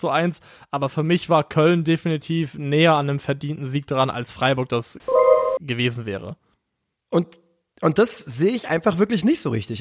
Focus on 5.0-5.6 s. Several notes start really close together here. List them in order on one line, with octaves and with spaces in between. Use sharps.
C5 B4 D#5 C6